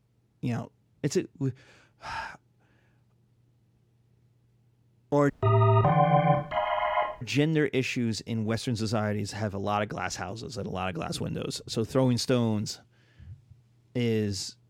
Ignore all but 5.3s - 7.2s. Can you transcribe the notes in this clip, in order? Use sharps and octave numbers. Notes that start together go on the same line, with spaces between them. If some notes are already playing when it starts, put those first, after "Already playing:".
A2 G4 E5 A#5 D#6
D3 E3 D5 F#5 G5 C6
D#5 F5 G#5 B5 C6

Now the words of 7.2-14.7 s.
gender issues in Western societies have a lot of glass houses and a lot of glass windows. So throwing stones is